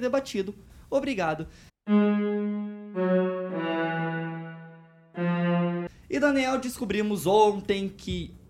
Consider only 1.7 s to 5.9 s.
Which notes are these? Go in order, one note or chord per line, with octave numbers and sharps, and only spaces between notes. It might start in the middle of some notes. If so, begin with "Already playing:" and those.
G#3
F#3
E3
F3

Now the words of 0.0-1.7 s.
debatido. Obrigado.